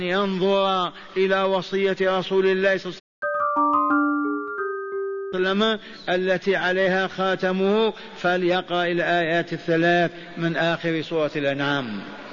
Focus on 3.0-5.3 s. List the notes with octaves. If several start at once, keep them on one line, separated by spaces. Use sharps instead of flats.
D5 D#6 G6
D#6
D6 F6
D4 A#5 D6
C6 D#6
D4 D6 F6
G#4
F6
G4 D#6 G6
G4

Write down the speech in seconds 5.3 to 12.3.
الله عليه وسلم التي عليها خاتمه فليقرأ الآيات الثلاث من آخر سورة الأنعام.